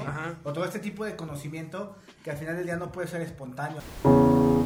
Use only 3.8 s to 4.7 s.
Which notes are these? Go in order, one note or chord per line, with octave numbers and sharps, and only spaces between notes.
E2 C#3